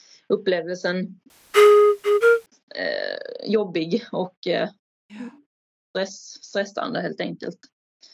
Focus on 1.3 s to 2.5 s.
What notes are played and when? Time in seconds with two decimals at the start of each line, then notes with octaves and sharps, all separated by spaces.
1.55 G#4
2.05 G#4
2.21 A#4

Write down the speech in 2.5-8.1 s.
uh, jobbig och uh, stress, stressande helt enkelt.